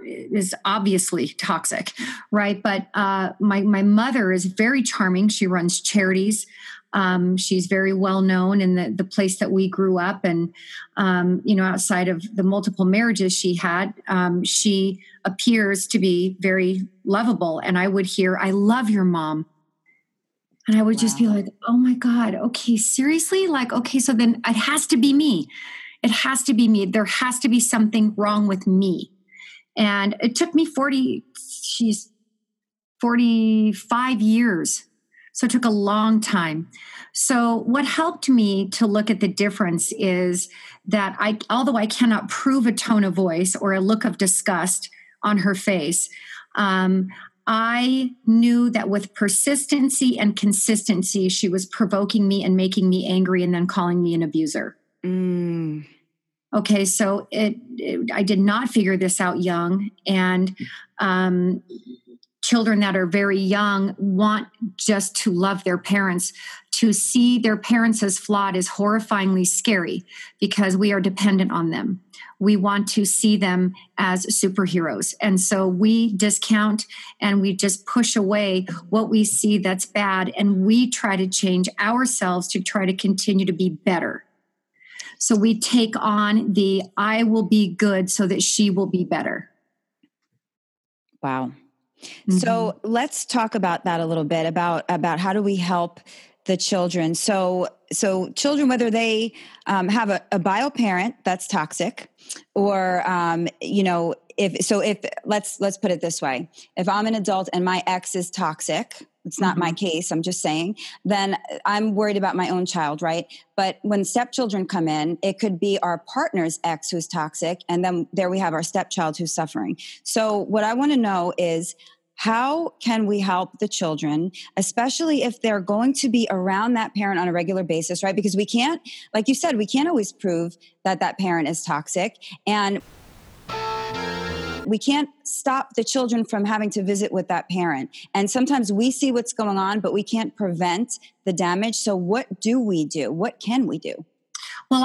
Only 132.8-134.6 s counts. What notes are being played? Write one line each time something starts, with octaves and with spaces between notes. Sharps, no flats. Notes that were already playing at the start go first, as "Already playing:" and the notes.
B2 F#3 A4 E5
F2 C4 A#4 G#6
E2 F6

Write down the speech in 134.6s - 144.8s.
we can't stop the children from having to visit with that parent. And sometimes we see what's going on, but we can't prevent the damage. So what do we do? What can we do? Well,